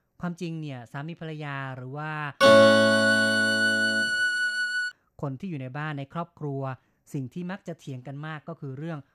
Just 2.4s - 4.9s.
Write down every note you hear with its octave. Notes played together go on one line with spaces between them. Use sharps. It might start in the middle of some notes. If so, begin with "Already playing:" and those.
A2 C#4 C#5 F#6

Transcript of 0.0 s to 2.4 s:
ความจริงเนี่ยสามีภรรยาหรือว่า